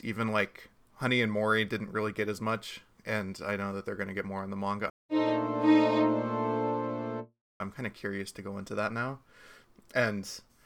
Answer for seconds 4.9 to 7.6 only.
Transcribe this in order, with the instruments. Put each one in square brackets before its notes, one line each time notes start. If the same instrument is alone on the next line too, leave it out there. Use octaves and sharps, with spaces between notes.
[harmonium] A#2 A3 D4 A4 C5 [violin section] D#4
[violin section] D#4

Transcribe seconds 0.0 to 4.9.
Even like Honey and Mori didn't really get as much, and I know that they're going to get more in the manga.